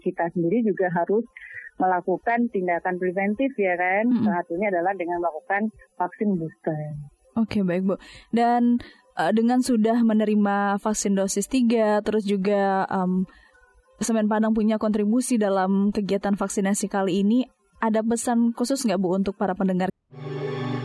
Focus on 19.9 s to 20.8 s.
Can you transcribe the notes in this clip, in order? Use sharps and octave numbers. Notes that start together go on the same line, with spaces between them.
B2 D3 G4 G#4 C#6 A6